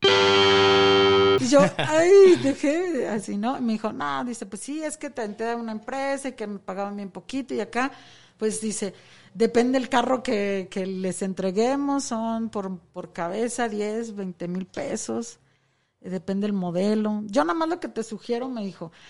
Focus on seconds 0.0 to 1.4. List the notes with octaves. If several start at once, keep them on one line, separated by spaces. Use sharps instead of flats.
G4 B4